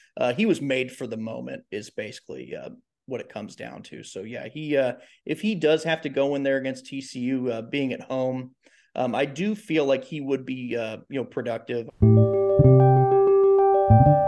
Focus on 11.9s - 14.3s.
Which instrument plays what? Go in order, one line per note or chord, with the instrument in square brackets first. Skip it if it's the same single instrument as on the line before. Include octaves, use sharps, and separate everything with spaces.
[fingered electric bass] A2 [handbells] G4
[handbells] D5
G4
D5
[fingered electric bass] D3
[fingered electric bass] C3 [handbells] G4
[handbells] G5
G4
G4
G4
G4
G5
D5
[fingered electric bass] A2 [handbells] G5
[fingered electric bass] C3
[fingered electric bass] D3 [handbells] D5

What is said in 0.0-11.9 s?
Uh, he was made for the moment. Is basically uh, what it comes down to. So yeah, he uh, if he does have to go in there against TCU, uh, being at home, um, I do feel like he would be uh, you know productive.